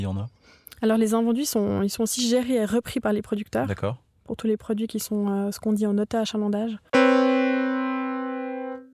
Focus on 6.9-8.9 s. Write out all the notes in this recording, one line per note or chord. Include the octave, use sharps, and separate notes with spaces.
C4 B4 C#5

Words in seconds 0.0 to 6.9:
y en a? Alors les invendus sont ils sont aussi gérés et repris par les producteurs D'accord. Pour tous les produits qui sont euh, ce qu'on dit en nota achalandage.